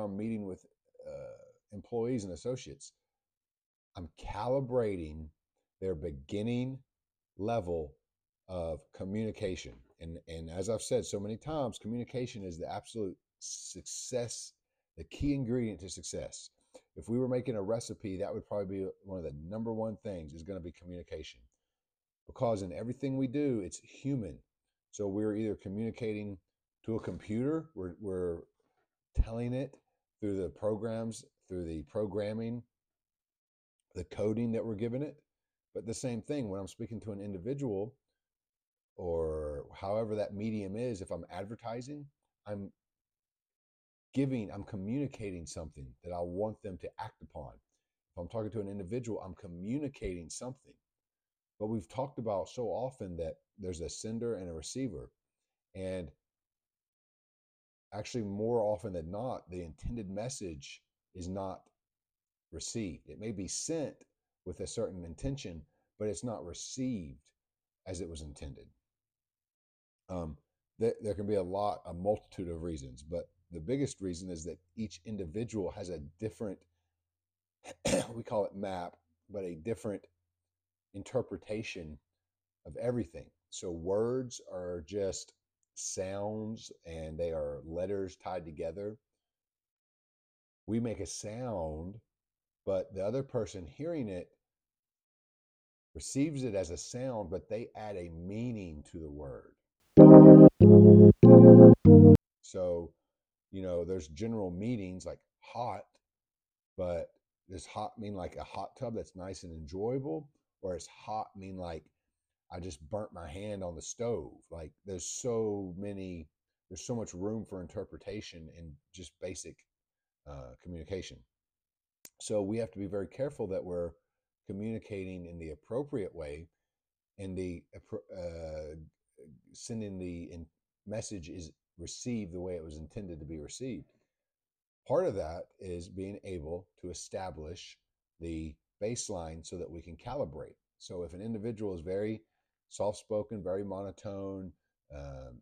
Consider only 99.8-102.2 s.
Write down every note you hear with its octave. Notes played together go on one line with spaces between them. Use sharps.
D#3 G3 C4 D#4
G#2 F3 G#3
A#2 F3 G#3 C4
G2 D#3 A#3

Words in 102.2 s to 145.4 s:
So, you know, there's general meanings like hot, but does hot mean like a hot tub that's nice and enjoyable? Or does hot mean like I just burnt my hand on the stove? Like there's so many, there's so much room for interpretation in just basic uh, communication. So we have to be very careful that we're communicating in the appropriate way and the uh, sending the message is received the way it was intended to be received. Part of that is being able to establish the baseline so that we can calibrate. So if an individual is very soft spoken, very monotone, um,